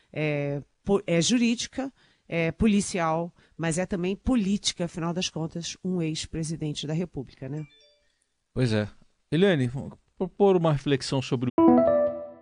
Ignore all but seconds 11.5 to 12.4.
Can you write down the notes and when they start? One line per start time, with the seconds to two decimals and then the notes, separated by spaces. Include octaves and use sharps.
11.58 E4
11.68 B3
11.78 E5
11.87 D5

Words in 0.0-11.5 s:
é, é jurídica, é policial, mas é também política, afinal das contas, um ex-presidente da República, né? Pois é. Eliane, propor uma reflexão sobre